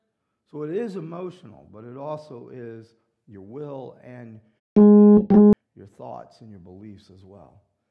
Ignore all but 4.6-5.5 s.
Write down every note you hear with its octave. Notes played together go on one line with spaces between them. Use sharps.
G#3
G3
G#3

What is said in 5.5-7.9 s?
your thoughts and your beliefs as well.